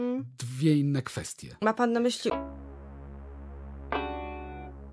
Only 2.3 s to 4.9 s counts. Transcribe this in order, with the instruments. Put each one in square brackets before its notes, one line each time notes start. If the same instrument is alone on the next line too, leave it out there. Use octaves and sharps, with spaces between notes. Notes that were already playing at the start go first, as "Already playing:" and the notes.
[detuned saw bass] C#2 [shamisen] C#4 E4
[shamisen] C#3 G3 [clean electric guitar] D4 F#4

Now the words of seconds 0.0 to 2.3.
dwie inne kwestie. Ma pan na myśli